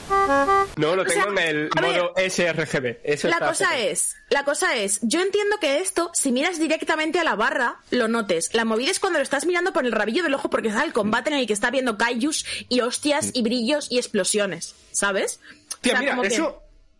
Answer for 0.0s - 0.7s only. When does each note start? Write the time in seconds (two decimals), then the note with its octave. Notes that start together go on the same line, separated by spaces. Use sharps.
0.10 G4
0.28 C#4
0.47 G4